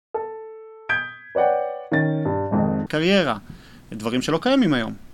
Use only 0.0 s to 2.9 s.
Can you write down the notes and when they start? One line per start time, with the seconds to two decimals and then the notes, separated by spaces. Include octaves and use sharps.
0.14 A4
0.89 D#6 G6 G#6 B6 D7
1.35 B4 C#5 D5 F#5 G5
1.92 D#3 C#4 A6
2.25 G2
2.51 G#1 F2 G#2 D#3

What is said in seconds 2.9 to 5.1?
קריירה, דברים שלא קיימים היום.